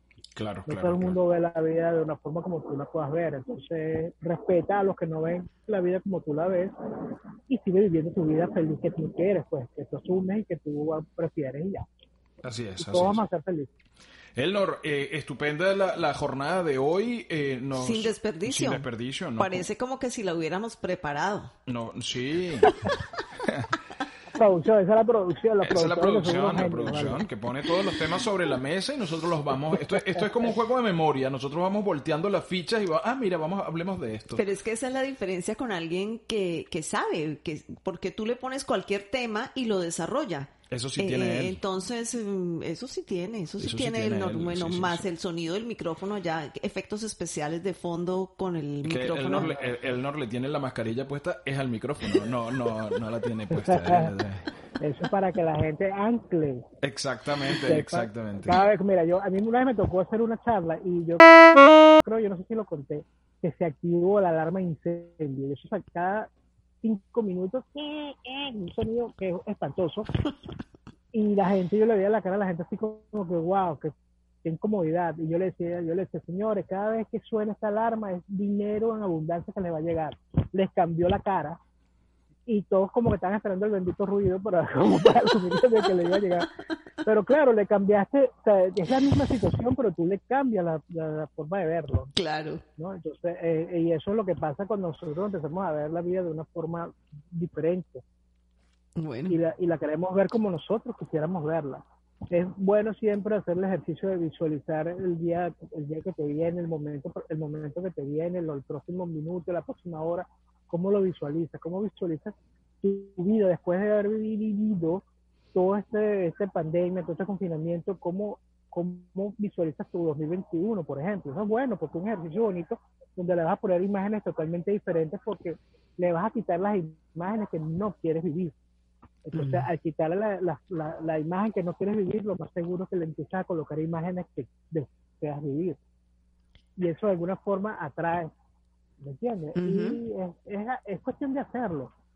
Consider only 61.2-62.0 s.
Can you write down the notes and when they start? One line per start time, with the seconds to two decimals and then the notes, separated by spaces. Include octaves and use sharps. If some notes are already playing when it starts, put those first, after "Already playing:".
Already playing: E4
61.56 C#4
61.68 D#4